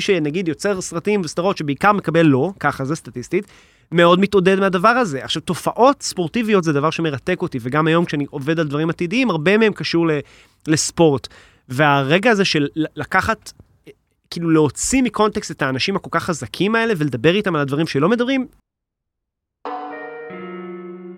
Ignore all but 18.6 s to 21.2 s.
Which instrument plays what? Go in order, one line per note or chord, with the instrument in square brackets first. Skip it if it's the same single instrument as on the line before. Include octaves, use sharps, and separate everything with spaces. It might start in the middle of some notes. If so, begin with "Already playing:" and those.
[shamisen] D3 B3
[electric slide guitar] A#4 D#5
F#3 F4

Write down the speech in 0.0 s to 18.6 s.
שנגיד יוצר סרטים וסדרות שבעיקר מקבל לא, ככה זה סטטיסטית, מאוד מתעודד מהדבר הזה. עכשיו, תופעות ספורטיביות זה דבר שמרתק אותי, וגם היום כשאני עובד על דברים עתידיים, הרבה מהם קשור ל, לספורט. והרגע הזה של לקחת, כאילו להוציא מקונטקסט את האנשים הכל כך חזקים האלה ולדבר איתם על הדברים שלא מדברים,